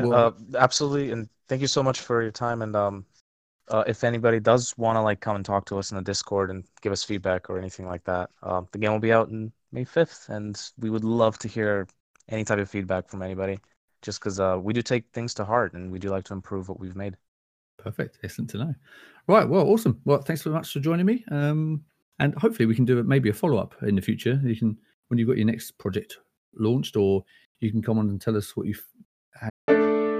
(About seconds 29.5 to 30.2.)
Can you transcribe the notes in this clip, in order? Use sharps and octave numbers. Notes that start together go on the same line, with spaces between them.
A3 D4 A4 D5